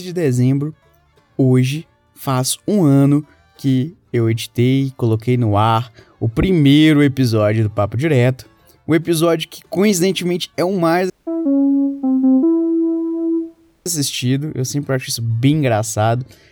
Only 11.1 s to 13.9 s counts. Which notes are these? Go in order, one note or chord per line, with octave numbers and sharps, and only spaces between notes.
E4
C#4
C4
C4
E4